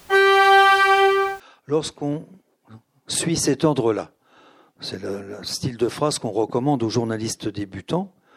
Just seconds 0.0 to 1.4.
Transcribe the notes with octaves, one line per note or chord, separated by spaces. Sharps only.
G4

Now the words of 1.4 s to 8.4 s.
Lorsqu'on suit cet ordre-là, c'est le, style de phrase qu'on recommande aux journalistes débutants,